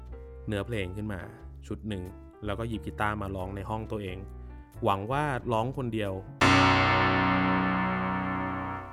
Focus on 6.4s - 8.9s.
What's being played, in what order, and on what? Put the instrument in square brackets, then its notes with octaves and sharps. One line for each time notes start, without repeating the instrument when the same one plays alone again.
[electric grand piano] B1 F#2